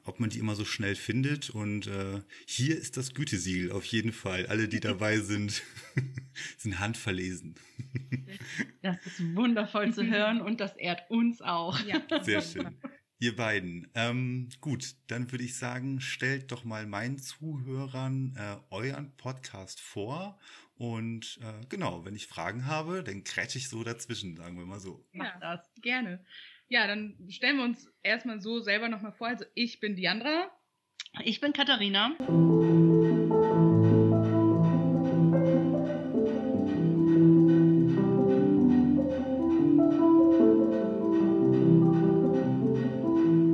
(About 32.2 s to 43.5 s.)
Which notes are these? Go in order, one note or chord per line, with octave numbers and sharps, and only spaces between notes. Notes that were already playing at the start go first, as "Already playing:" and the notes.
Already playing: C4
E3
A4
E3
A4
A3
A4
E3
A2
A3
E5
E4
E3
C4
C4
E3
C5
C4
D5
C4
A3
C4
G2
E3
E4
E3
C4
E3
C3
G3
C4
D3
E2
D3
C5
C4
E4
D3
E5
E4
C5
A3
C5
G3
E4
G3
C3
E3
G4
G3
C4
C3
A3
C4
E4
E3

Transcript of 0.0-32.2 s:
ob man die immer so schnell findet und äh, hier ist das Gütesiegel auf jeden Fall. Alle, die dabei sind, sind handverlesen. Das ist wundervoll zu hören und das ehrt uns auch. Ja. Sehr schön. Ihr beiden. Ähm, gut, dann würde ich sagen, stellt doch mal meinen Zuhörern äh, euren Podcast vor. Und äh, genau, wenn ich Fragen habe, dann krätsch ich so dazwischen, sagen wir mal so. Mach Ja. das. Gerne. Ja, dann stellen wir uns erstmal so selber nochmal vor. Also ich bin Diandra. Ich bin Katharina.